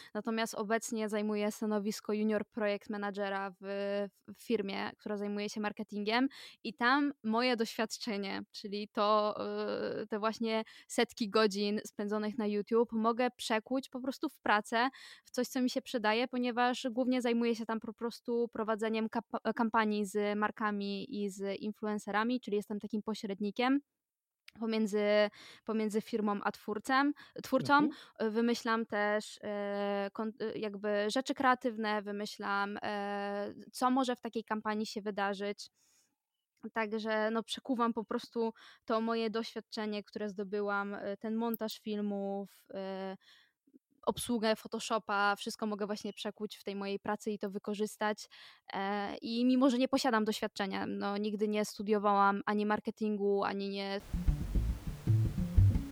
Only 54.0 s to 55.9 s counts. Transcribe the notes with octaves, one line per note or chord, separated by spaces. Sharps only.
F3
D3
F#1
A1
D4
D3
A2
D3
F3
G2
C#4